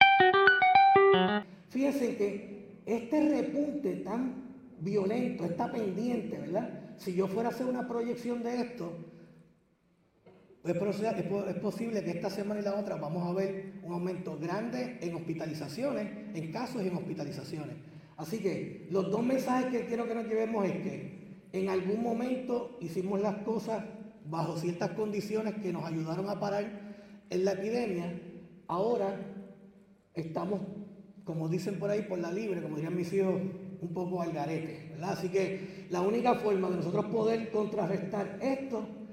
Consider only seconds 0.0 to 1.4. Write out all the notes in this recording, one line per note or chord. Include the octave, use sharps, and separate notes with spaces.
G5
F#4
G4
F#6
F#5
G5
G4
F#3
G#3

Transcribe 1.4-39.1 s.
Fíjense que este repunte tan violento, está pendiente, ¿verdad? Si yo fuera a hacer una proyección de esto, es, posible que esta semana y la otra vamos a ver un aumento grande en hospitalizaciones, en casos y en hospitalizaciones. Así que los dos mensajes que quiero que nos llevemos es que en algún momento hicimos las cosas bajo ciertas condiciones que nos ayudaron a parar en la epidemia. Ahora estamos, como dicen por ahí, por la libre, como dirían mis hijos, un poco al garete. Así que la única forma de nosotros poder contrarrestar esto